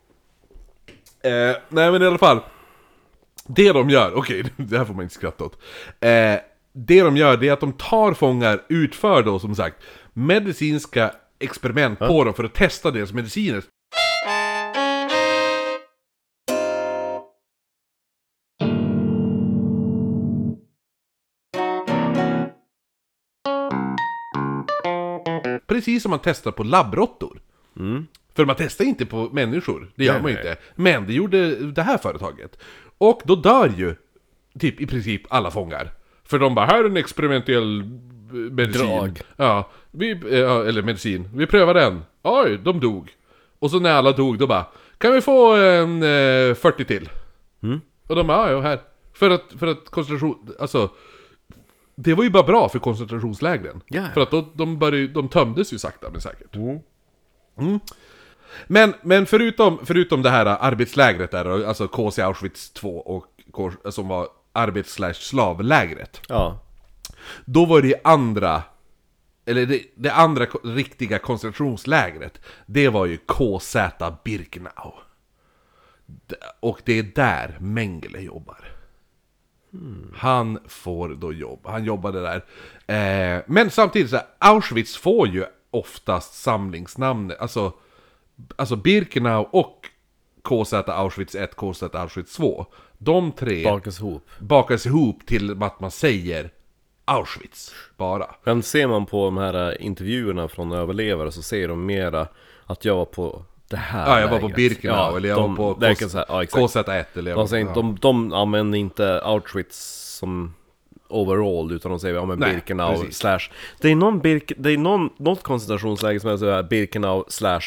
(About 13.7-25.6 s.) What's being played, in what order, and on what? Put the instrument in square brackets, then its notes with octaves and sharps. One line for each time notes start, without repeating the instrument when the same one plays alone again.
[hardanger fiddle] E5 F5
G#3 A5
C#4
D#4 C5
[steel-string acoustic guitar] G2 C4 D#4 F4
[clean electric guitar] G2 A#2 D3 D#3 G3 A3
[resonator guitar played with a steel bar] F#3 D#4 F#4
[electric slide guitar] C3 E3 A#3 [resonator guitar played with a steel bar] F#3 G3 D4
[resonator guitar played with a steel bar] C#4 F#4
[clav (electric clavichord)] C#4
C2
A#5
C#2
D5
F3
E3
B2